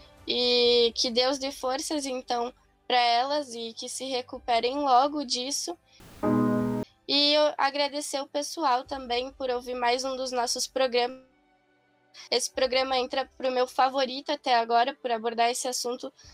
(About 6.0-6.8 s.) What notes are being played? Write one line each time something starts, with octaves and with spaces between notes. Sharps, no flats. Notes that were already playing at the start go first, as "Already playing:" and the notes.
B2 G#3 D#4